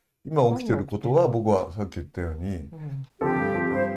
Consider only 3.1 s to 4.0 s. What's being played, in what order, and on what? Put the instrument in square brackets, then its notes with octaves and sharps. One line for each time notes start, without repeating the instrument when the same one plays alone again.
[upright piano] D3 F3 C4 A4 [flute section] G4
[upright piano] G2
F3 C4
[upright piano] G2 [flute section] C5